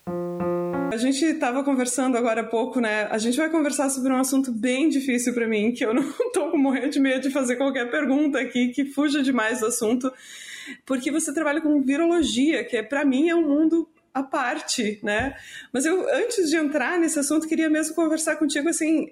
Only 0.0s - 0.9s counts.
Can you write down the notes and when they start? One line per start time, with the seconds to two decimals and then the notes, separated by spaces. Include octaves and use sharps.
0.07 F3
0.40 F3
0.73 C#4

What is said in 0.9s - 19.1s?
a gente estava conversando agora há pouco, né? A gente vai conversar sobre um assunto bem difícil para mim, que eu não estou morrendo de medo de fazer qualquer pergunta aqui que fuja demais do assunto, porque você trabalha com virologia, que é para mim é um mundo à parte, né? Mas eu, antes de entrar nesse assunto, queria mesmo conversar contigo, assim,